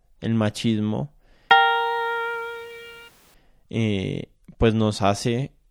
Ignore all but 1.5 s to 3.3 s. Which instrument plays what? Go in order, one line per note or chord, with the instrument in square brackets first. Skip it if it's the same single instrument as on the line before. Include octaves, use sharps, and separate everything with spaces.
[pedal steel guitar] A#4 [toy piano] G5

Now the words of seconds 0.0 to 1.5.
el machismo,